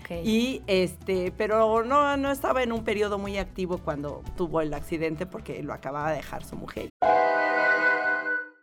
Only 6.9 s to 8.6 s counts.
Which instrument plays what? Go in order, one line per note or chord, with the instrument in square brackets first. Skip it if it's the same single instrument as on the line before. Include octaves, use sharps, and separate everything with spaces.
[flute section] D#4 B4 F#6 [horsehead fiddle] G4 C5 [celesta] E5 G#5 [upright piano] F#5